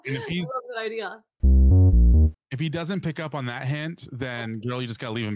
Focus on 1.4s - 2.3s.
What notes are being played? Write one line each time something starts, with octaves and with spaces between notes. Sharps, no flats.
C2
F#2
A#1
D#2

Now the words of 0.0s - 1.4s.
And if he's- a good idea.